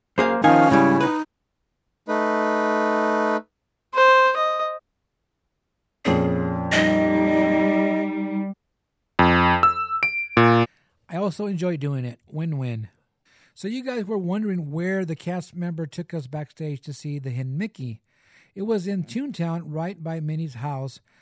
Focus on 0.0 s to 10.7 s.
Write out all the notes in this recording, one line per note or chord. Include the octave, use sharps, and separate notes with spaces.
F#2 A#3 G#4 C5 F5
D#3 F3 C#4 D#4 F5 G#5
G#2 C#3 G3 E4
D#4 B4
A3 D#4 B4
C5
D#5
F2 A#2 C#4 G#4
G3 D#4 D#5
F2
E6
D7
A#2